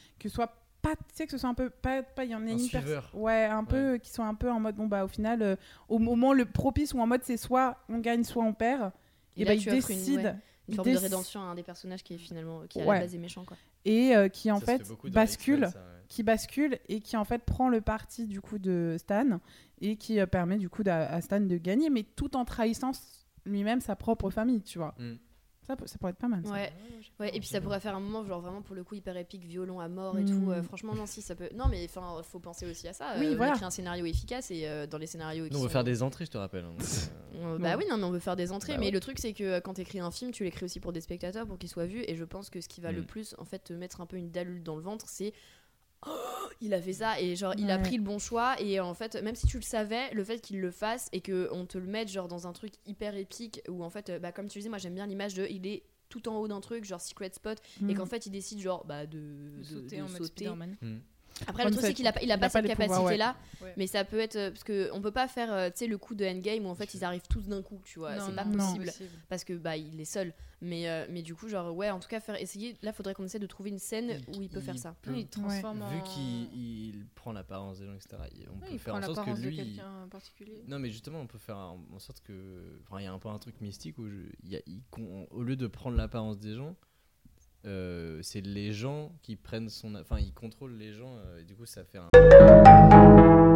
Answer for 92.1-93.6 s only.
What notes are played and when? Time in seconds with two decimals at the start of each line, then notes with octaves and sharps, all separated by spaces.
92.13 G#1 B4
92.31 C#5
92.40 G#2 E3 G#3
92.48 D#5
92.65 G#1 G5
92.91 G#2 E3 G#3 G#5
93.18 E3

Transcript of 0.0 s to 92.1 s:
que soit pas, tu sais que ce soit un peu pas, pas il y en a Un une suiveur. personne, ouais, un peu euh, qui soit un peu en mode bon bah au final euh, au moment le propice ou en mode c'est soit on gagne soit on perd, Et et, là, bah il offres une- décide ouais. une il forme de déc- rédemption à un des personnages qui est finalement qui à Ouais. la base est méchant quoi. et euh, qui en Ça fait bascule ça, ouais. Qui bascule et qui en fait prend le parti du coup de Stan et qui euh, permet du coup à Stan de gagner, mais tout en trahissant lui-même sa propre famille, tu vois. Mm. Ça, ça pourrait être pas mal. ça. Ouais. Ouais, et puis ça pourrait faire un moment, genre vraiment pour le coup hyper épique, violon à mort et Mm. tout. euh, franchement, non, si ça peut. Non, mais enfin, faut penser aussi à ça. Oui, euh, voilà. un scénario efficace et euh, dans les scénarios. qui Nous, on veut sont- faire des entrées, je te rappelle. hein, bah Bon. oui, non, mais on veut faire des entrées. Bah mais ouais. le truc, c'est que quand t'écris un film, tu l'écris aussi pour des spectateurs, pour qu'ils soient vus. Et je pense que ce qui va le Mm. plus, en fait, te mettre un peu une dalle dans le ventre, c'est. Oh, il a fait ça et genre il a pris le bon choix et en fait même si tu le savais le fait qu'il le fasse et que on te le mette genre dans un truc hyper épique où en fait euh, bah comme tu disais moi j'aime bien l'image de il est tout en haut d'un truc genre secret spot et Mm. qu'en fait il décide genre bah de, sauter de en mode sauter. Spider-Man. hmm. Après, Comme le truc, c'est qu'il a, pas- il a il pas a pas cette capacité-là, ouais. Ouais. mais ça peut être. euh, Parce que on peut pas faire, euh, tu sais, le coup de Endgame où en fait ils arrivent tous d'un coup, tu vois. C'est pas non. possible. Parce que bah, il est seul. Mais, euh, mais du coup, genre, ouais, en tout cas, faire essayer. Là, faudrait qu'on essaie de trouver une scène où il peut faire ça. peut- il transforme en... Vu qu'il il prend l'apparence des gens, etc., on Ouais, peut il faire prend en sorte que de lui. quelqu'un en particulier. Non, mais justement, on peut faire en, sorte que. Enfin, il y a un peu un truc mystique où je- il y a- il con- au lieu de prendre l'apparence des gens, euh, c'est les gens qui prennent son. Enfin, ils contrôlent les gens, euh, et du coup, ça fait un.